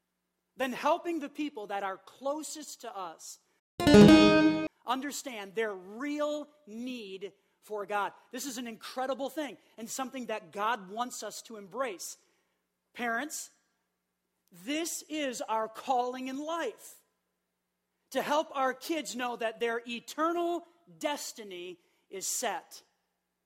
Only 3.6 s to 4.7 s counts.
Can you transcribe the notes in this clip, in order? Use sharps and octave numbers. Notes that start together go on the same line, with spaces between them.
F4
D4
G#3
E3
D#4